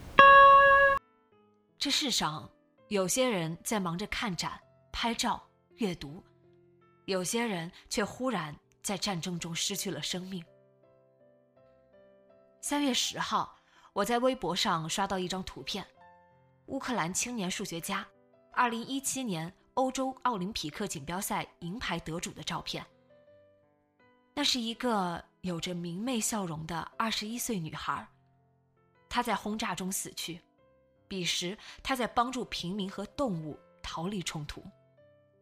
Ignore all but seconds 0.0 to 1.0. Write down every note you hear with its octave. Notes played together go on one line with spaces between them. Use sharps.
C#5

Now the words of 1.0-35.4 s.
这世上。有些人在忙着看展、拍照、阅读，有些人却忽然在战争中失去了生命。三月十号，我在微博上刷到一张图片：乌克兰青年数学家，二零一七年欧洲奥林匹克锦标赛银牌得主的照片。那是一个有着明媚笑容的二十一岁女孩，她在轰炸中死去。彼时，她在帮助平民和动物逃离冲突。